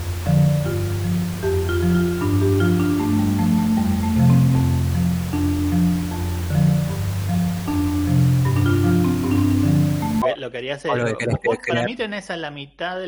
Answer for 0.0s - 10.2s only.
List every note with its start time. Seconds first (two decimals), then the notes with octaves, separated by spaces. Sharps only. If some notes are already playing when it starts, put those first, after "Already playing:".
Already playing: F2
0.26 D3 F3
0.65 G2 F4
1.04 F3
1.43 F2 G4
1.69 F4
1.83 F3
1.95 F4
2.21 G2 D4
2.41 G4
2.60 F3 F4
2.80 D4
2.99 G2 A3
3.19 G3
3.39 F3 A3
3.58 A3
3.77 F2 G3
4.03 A3
4.16 C3 F3
4.30 C4
4.55 F2
4.95 F3
5.33 F2 D4
5.72 F3
6.11 F2
6.50 D3 F3
6.90 G2
7.29 F3
7.67 F2 D4
8.07 C3 F3
8.45 G2
8.56 D4
8.66 F4
8.84 F3 F4
9.04 C4
9.24 G2 C4
9.31 D4
9.38 C4
9.63 D3 F3
10.02 A3